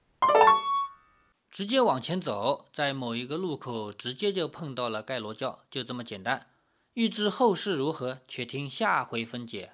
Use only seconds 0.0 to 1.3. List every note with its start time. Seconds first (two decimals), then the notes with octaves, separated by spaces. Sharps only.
0.22 C6
0.29 D5
0.35 A4
0.41 A5
0.47 C#6